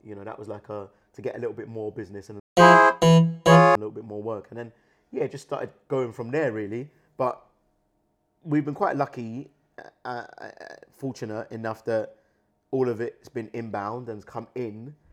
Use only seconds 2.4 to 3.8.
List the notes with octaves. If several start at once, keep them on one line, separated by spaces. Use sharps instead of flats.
F3 E4 G#4 C5
E3
E3 F4 G#4 C#5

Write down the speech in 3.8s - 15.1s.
little bit more work, and then yeah, just started going from there really. But we've been quite lucky, uh, uh, fortunate enough that all of it's been inbound and come in.